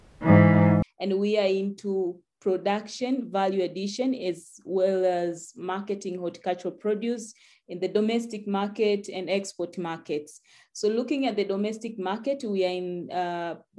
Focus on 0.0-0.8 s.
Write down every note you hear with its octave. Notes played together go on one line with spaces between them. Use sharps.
G#2 E3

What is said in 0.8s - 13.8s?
and we are into production, value addition, as well as marketing horticultural produce in the domestic market and export markets. So looking at the domestic market, we are in uh,